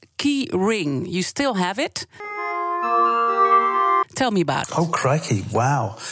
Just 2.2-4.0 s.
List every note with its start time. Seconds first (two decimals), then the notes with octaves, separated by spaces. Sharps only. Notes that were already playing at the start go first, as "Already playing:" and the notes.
Already playing: G#4
2.37 F4
2.82 A#3 E6
3.05 F6
3.27 G4 E6
3.44 C#6
3.51 C6
3.73 F4 C6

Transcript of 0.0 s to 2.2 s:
key ring. You still have it?